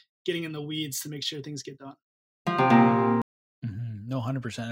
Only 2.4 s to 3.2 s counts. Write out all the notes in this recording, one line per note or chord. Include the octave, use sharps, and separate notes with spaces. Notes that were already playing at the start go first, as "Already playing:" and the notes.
F3
C3
A#2